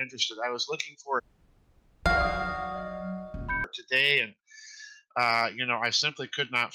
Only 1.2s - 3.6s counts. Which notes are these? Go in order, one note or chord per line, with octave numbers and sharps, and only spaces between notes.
F#3 F#4 F5
D5 F#5 D#6
D#5
D#1
B5 G6 C#7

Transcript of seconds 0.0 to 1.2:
interested. I was looking for